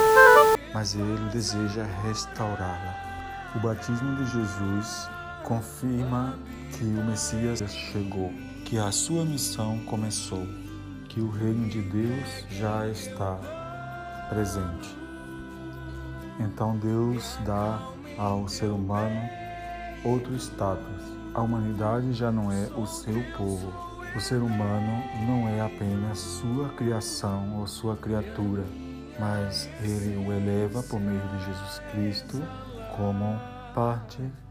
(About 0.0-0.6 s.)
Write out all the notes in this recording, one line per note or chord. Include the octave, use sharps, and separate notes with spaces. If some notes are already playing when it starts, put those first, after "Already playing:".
Already playing: A4
C5
B4
D5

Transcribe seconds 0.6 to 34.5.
mas ele deseja restaurá-la. O batismo de Jesus confirma que o Messias chegou, que a sua missão começou, que o reino de Deus já está presente. Então Deus dá ao ser humano outro status. A humanidade já não é o seu povo, o ser humano não é apenas sua criação ou sua criatura, mas ele o eleva por meio de Jesus Cristo como parte